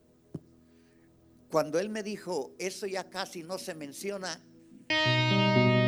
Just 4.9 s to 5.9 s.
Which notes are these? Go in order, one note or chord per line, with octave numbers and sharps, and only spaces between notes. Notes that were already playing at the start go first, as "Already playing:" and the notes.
Already playing: D#4
B2
G3
B2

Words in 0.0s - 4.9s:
cuando él me dijo, eso ya casi no se menciona,